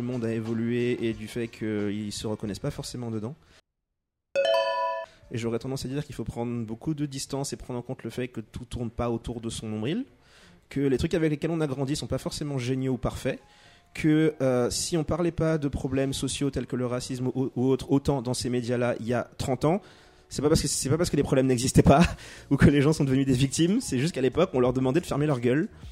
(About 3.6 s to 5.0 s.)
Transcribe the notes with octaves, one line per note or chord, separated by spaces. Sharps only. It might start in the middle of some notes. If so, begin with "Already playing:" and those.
C#5
E5
B5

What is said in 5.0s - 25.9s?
Et j'aurais tendance à dire qu'il faut prendre beaucoup de distance et prendre en compte le fait que tout tourne pas autour de son nombril, que les trucs avec lesquels on a grandi sont pas forcément géniaux ou parfaits, que euh, si on parlait pas de problèmes sociaux tels que le racisme ou, ou autre autant dans ces médias-là il y a 30 ans, c'est pas parce que c'est pas parce que les problèmes n'existaient pas ou que les gens sont devenus des victimes, c'est juste qu'à l'époque on leur demandait de fermer leur gueule